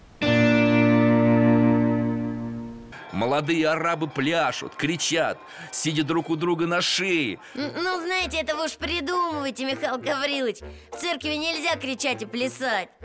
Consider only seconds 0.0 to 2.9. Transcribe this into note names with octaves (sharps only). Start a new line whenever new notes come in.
A#2 D4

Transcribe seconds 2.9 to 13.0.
Молодые арабы пляшут, кричат, сидя друг у друга на шее. Ну, знаете, это вы уж придумываете, Михаил Гаврилович. В церкви нельзя кричать и плясать.